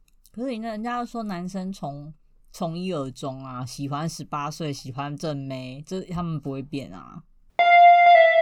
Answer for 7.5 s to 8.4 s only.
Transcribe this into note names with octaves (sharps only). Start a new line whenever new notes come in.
F5
F5
E5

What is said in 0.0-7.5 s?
可是人家人家说男生从从一而终啊，喜欢十八岁，喜欢正妹，这他们不会变啊。